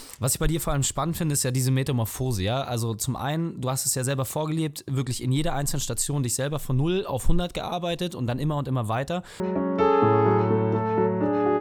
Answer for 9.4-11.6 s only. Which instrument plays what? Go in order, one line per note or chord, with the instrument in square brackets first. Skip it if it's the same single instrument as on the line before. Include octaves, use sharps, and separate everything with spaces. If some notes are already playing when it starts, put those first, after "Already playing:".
Already playing: [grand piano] F#3 G#3
C#4
[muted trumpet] G#4 [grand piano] A4
[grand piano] A2
F#3
A3
[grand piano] A3 [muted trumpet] A4
[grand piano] F#3
[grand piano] D4 [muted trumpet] G#4
[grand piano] F#4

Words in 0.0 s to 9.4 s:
was ich bei dir vor allem spannend finde, ist ja diese Metamorphose, ja. Also zum einen, du hast es ja selber vorgelebt, wirklich in jeder einzelnen Station dich selber von 0 auf 100 gearbeitet und dann immer und immer weiter.